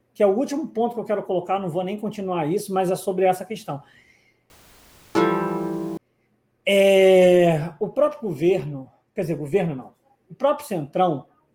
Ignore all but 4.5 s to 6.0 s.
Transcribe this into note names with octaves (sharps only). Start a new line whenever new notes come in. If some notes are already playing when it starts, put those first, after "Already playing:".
E3 F3 G3 A4